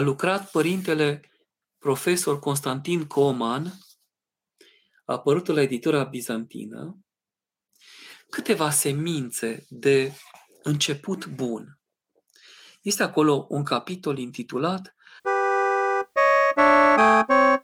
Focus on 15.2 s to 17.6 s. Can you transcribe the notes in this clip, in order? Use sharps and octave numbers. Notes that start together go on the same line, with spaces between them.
G4 B4
C#5 D#5
D4 C#5 E5
A3 G5 G#5 D#6
C4 C#5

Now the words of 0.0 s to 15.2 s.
lucrat părintele profesor Constantin Coman, apărută la editura bizantină, câteva semințe de început bun. Este acolo un capitol intitulat